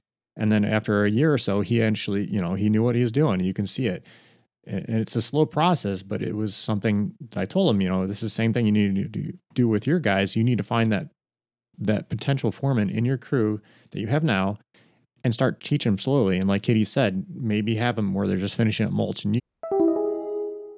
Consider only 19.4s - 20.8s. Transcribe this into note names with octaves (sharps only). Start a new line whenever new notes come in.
E5
G4
E4
D#5
G#4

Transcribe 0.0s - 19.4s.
And then after a year or so he actually you know he knew what he was doing. You can see it. And it's a slow process but it was something that i told him you know this is the same thing you need to do, do with your guys. You need to find that that potential foreman in your crew that you have now and start teaching them slowly. And like Katie said, maybe have them where they're just finishing up mulch, and you